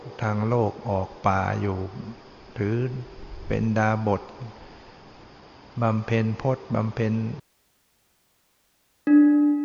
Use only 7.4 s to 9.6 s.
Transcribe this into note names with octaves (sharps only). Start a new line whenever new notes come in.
D4